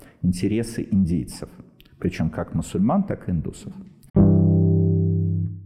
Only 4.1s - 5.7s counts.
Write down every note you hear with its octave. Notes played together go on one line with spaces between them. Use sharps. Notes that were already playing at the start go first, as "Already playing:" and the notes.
G2 E3 G3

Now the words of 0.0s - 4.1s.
интересы индейцев, причем как мусульман, так и индусов.